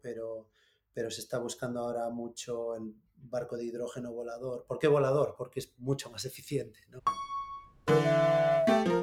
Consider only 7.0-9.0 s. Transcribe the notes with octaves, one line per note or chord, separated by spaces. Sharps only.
C#6
D3 E3 A#4
E5
A3 G4 A4
F3 A#4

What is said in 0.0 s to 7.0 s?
Pero, pero se está buscando ahora mucho el barco de hidrógeno volador. ¿Por qué volador? Porque es mucho más eficiente, ¿no?